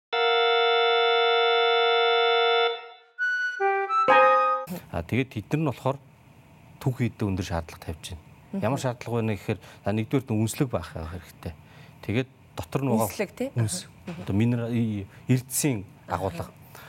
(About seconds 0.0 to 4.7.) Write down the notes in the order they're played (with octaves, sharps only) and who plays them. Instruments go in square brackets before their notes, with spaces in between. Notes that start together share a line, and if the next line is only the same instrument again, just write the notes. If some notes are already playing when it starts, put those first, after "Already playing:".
[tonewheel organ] A#4 F5 F#5 E6 A6
[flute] F#6
G4
E6
[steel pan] C5 G#5 A#5 [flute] D#6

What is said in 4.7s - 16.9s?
Аа тэгээд тэд нар нь болохоор түүх хийдэ өндөр шаардлага тавьж байна. Ямар шаардлага байна гэхээр нэгдүгээр нь үнслэг байх хэрэгтэй. Тэгээд дотор нь байгаа үнслэг тий. Одоо минерал эрдэсийн агуулга